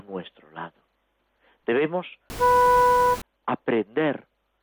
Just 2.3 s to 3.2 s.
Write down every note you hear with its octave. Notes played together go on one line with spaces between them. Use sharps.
B4